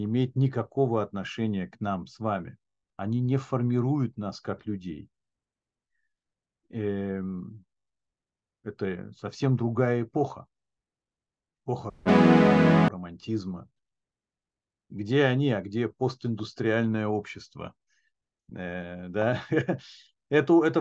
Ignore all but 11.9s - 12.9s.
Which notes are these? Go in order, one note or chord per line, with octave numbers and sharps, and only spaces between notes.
F#2 E3 G#3 B3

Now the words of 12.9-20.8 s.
романтизма. Где они, а где постиндустриальное общество? Э, да? это, это